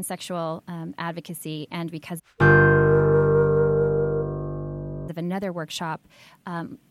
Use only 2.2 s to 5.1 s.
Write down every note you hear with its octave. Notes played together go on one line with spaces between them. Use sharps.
G1 F4 A#4 G6